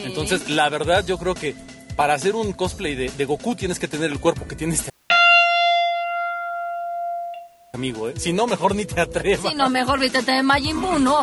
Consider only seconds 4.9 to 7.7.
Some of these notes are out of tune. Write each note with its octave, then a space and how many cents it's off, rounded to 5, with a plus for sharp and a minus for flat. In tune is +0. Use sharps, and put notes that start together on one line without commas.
F5 -15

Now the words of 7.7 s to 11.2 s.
amigo. ¿eh? Si no, mejor ni te atrevas. Sí, no, mejor vítete de Majin Buu, ¿no?